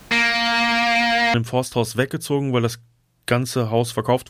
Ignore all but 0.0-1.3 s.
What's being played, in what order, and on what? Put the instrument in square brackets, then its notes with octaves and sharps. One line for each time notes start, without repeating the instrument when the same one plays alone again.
[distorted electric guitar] A#3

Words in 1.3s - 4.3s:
dem Forsthaus weggezogen, weil das ganze Haus verkauft